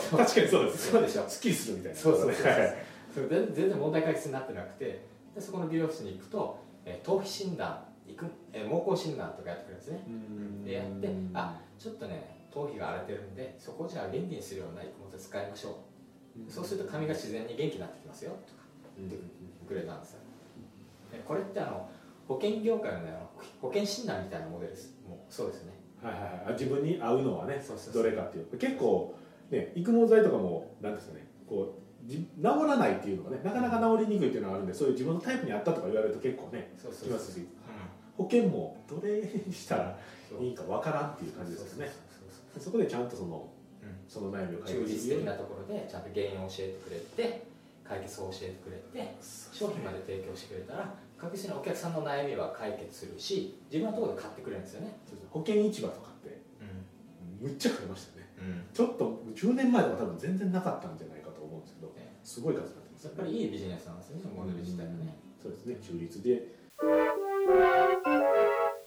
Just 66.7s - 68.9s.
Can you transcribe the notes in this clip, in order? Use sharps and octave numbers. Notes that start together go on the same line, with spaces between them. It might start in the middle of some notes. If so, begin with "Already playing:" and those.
D#4 A4 B4 D5
G4
F#4 G4 C5 F5 F#5
D4 C5 F#5 C6 F6 E7
G#4 A#4 C#5 E5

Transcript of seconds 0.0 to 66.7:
確かにそうですそうでしょ。すっきりするみたいな。そうそうそうはいはいそれ全全然問題解決になってなくてでそこの美容室に行くと、えー頭皮診断いく、えー毛孔診断とかやってくれるんですね。でやってあちょっとね頭皮が荒れてるんでそこをじゃあ元気にするような育毛剤使いましょう、そうすると髪が自然に元気になってきますよとか言ってくれたんですよ。でこれってあの保険業界の,、ね、あの保険診断みたいなモデルです。もうそうですね。はいはい自分に合うのはねどれかっていう。結構ね育毛剤とかもなんですかねこ治らないっていうのがねなかなか治りにくいっていうのがあるんでそういう自分のタイプに合ったとか言われると結構ねきますし。保険もどれにしたらいいかわからんっていう感じですよね。そこでちゃんとそのうん。その悩みを解中決する。なところでちゃんと原因を教えてくれて解決を教えてくれて商品まで提供してくれたら確実にお客さんの悩みは解決するし自分のところで買ってくれるんですよね、保険市場とかってむっちゃ増えましたよね。うん。ちょっと10年前とか多分全然なかったんじゃない すごい数になってます。やっぱりいいビジネスなんですよねモデル自体はね、そうですね中立で。